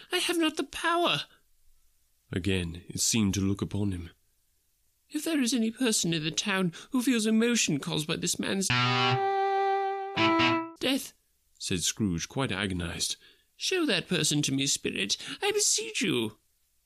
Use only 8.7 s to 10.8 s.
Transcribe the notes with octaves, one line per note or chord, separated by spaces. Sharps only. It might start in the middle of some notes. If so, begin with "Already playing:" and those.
Already playing: B2
G4
A2 E4
B2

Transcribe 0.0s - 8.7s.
I have not the power. Again it seemed to look upon him. If there is any person in the town who feels emotion caused by this man's